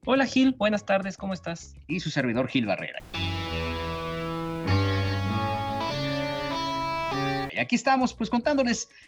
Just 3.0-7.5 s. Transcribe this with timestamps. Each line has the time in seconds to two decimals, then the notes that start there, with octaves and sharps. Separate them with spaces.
3.14 F#2 E3
3.45 E2
4.66 G2 C#4
5.28 A2
5.81 E4
5.89 C#3 D4
6.51 E4
7.11 C#3 G4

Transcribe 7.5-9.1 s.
Y aquí estamos pues contándoles